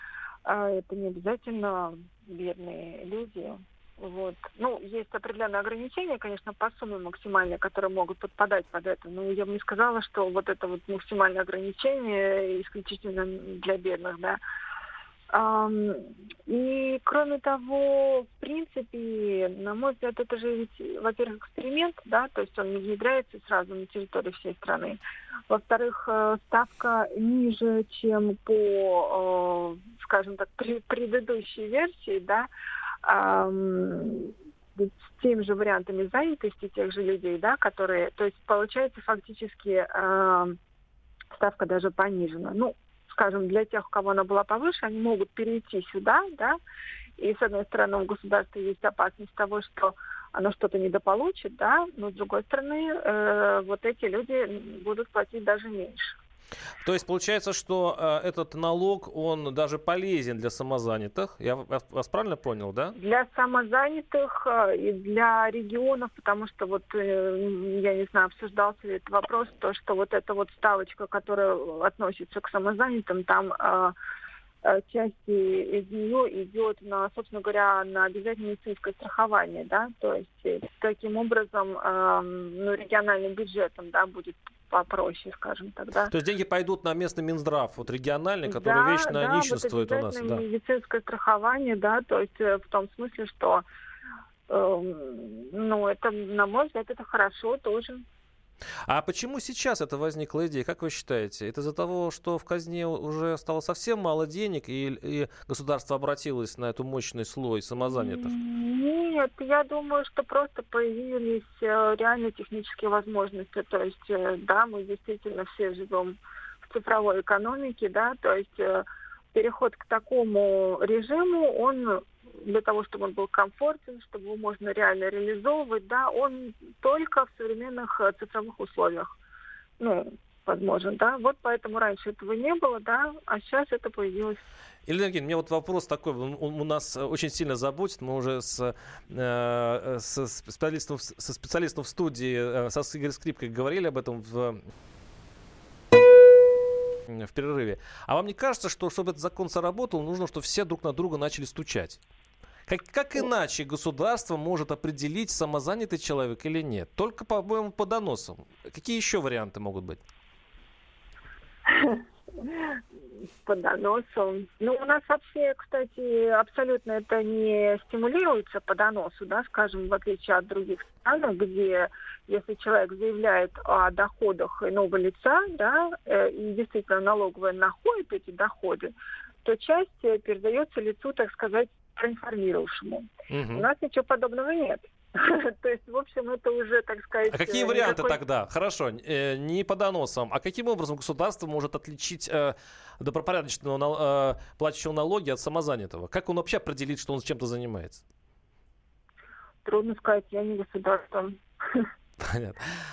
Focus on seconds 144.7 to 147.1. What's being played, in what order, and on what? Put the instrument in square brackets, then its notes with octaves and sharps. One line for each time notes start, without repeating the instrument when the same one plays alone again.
[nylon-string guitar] B4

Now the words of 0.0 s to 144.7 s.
А это не обязательно бедные люди. Вот. Ну, есть определенные ограничения, конечно, по сумме максимальной, которые могут подпадать под это. Но я бы не сказала, что вот это вот максимальное ограничение исключительно для бедных, да. И кроме того, в принципе, на мой взгляд, это же во-первых, эксперимент, да, то есть он не внедряется сразу на территории всей страны. Во-вторых, э, ставка ниже, чем по, э, скажем так, предыдущей версии, да, с теми же вариантами занятости тех же людей, да, которые, то есть получается фактически ставка даже понижена. Ну, скажем, для тех, у кого она была повыше, они могут перейти сюда, да, и с одной стороны у государства есть опасность того, что оно что-то недополучит, да, но с другой стороны э, вот эти люди будут платить даже меньше. То есть получается, что э, этот налог, он даже полезен для самозанятых. Я вас правильно понял, да? Для самозанятых э, и для регионов, потому что вот, э, я не знаю, обсуждался ли этот вопрос, то, что вот эта вот ставочка, которая относится к самозанятым, там э, э, части из нее идет на, собственно говоря, на обязательное медицинское страхование, да, то есть э, таким образом, э, ну, региональным бюджетом, да, будет попроще, скажем тогда. То есть деньги пойдут на местный Минздрав, вот региональный, который да, вечно да, нищенствует вот у нас. Да. медицинское страхование, да, то есть э, в том смысле, что, э, ну, это, на мой взгляд, это хорошо тоже. А почему сейчас это возникла идея? Как вы считаете? Это из-за того, что в казне уже стало совсем мало денег, и, и государство обратилось на эту мощный слой самозанятых? Нет, я думаю, что просто появились э, реально технические возможности. То есть, э, да, мы действительно все живем в цифровой экономике, да, то есть э, переход к такому режиму, он для того, чтобы он был комфортен, чтобы его можно реально реализовывать, да, он только в современных э, цифровых условиях, ну, возможен, да. Вот поэтому раньше этого не было, да, а сейчас это появилось. Илья Евгеньевич, у меня вот вопрос такой, он, он у нас очень сильно заботит, мы уже с, э, со, специалистом, со специалистом в студии, э, со Игорем Скрипкой говорили об этом в,